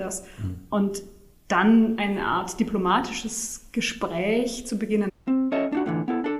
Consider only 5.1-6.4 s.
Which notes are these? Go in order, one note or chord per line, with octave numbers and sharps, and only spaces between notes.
C4
C#4 A4 C#5 D#5 E5
D4 D#4 F#4
A2 D3 E3
B3 E4 A4
D4 A4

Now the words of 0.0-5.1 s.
das. Mhm. Und dann eine Art diplomatisches Gespräch zu beginnen.